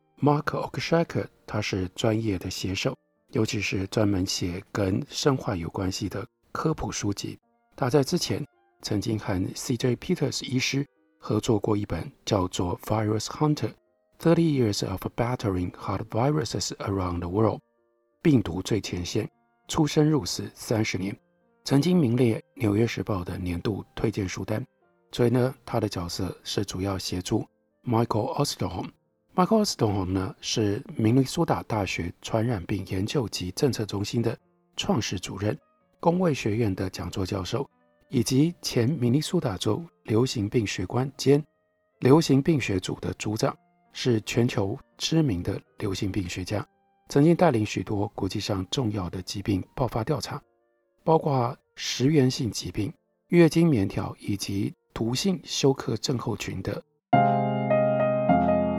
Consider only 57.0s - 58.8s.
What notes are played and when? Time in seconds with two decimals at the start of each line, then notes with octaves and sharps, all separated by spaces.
57.13 C3 G#3 C4 F5
57.70 D#5
58.00 D#5
58.29 F2 F3 G#3 F5
58.48 D#5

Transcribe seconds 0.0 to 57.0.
Mark o k s h a k e r 他是专业的写手，尤其是专门写跟生化有关系的科普书籍。他在之前 曾经和 C.J. Peters 医师 合作过一本叫做《Virus Hunter: Thirty Years of Battling Hard Viruses Around the World》（病毒最前线，出生入死三十年），曾经名列《纽约时报》的年度推荐书单。所以呢，他的角色是主要协助 Michael Osterholm。Michael s t o n e 呢，是明尼苏达大学传染病研究及政策中心的 创始主任，公卫学院的讲座教授，以及前明尼苏达州流行病学官兼流行病学组的组长，是全球知名的流行病学家，曾经带领许多国际上重要的疾病爆发调查，包括食源性疾病、月经棉条以及毒性休克症候群的